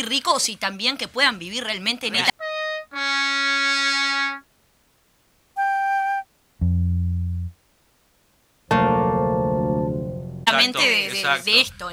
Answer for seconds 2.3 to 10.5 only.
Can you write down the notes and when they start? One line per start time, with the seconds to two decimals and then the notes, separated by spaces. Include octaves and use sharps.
2.42 D#5
2.94 C#4
5.57 G5
6.61 F2
8.71 F1 D2 F#3 A3 A#3 C4 C5 A5